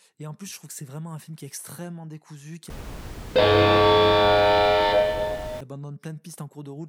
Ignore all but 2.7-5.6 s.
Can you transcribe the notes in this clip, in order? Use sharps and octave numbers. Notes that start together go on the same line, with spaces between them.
C5 D#5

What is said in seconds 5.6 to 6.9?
abandonne plein de pistes en cours de route.